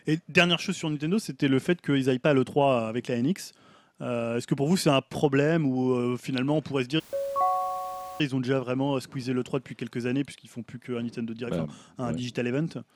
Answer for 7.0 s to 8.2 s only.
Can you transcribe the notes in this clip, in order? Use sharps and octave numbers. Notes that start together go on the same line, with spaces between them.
C#5
F#5 C#6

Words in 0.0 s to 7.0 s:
Et dernière chose sur Nintendo, c'était le fait qu'ils aillent pas à l'E3 avec la NX. Euh, Est-ce que pour vous c'est un problème ou euh, finalement on pourrait se dire